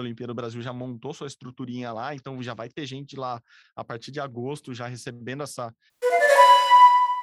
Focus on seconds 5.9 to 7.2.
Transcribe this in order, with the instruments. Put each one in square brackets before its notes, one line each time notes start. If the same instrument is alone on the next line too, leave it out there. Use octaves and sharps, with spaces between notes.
[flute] B4
F5
D5
C#5
B5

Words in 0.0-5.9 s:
Olimpíada, o Brasil já montou sua estruturinha lá, então já vai ter gente lá a partir de agosto já recebendo essa,